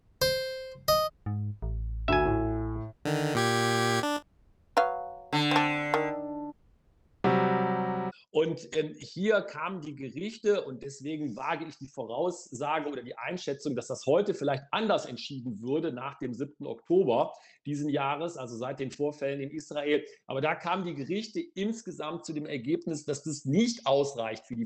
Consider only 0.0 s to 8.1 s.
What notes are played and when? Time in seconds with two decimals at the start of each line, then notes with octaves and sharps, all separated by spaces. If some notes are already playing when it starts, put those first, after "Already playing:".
0.22 C5
0.88 D#5
1.26 G#2
1.62 A1
2.08 D2 E5 G#5
2.25 A2
3.05 D3 D#3
3.35 A#2 G4 G#6
4.03 D4
4.77 F#3 B4 F5
5.33 D3
5.51 C4 D4
5.94 D#3
7.24 C3 F#3 G3 F#4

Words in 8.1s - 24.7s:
Und ähm, hier kamen die Gerichte und deswegen wage ich die Voraussage oder die Einschätzung, dass das heute vielleicht anders entschieden würde nach dem 7. Oktober diesen Jahres, also seit den Vorfällen in Israel. Aber da kamen die Gerichte insgesamt zu dem Ergebnis, dass das nicht ausreicht für die